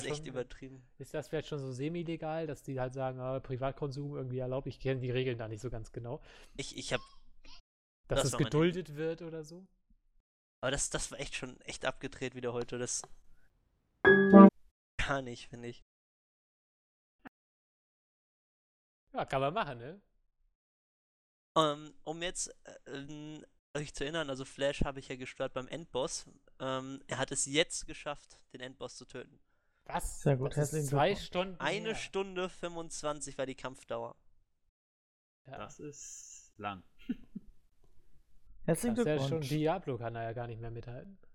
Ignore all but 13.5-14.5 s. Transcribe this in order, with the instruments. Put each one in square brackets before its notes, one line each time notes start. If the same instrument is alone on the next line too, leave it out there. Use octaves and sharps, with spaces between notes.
[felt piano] G3 G4 G#6
[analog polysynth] G3 [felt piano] A3 E4 D5